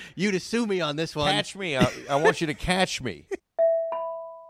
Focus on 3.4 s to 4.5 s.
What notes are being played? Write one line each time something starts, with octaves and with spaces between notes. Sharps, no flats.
E5
B5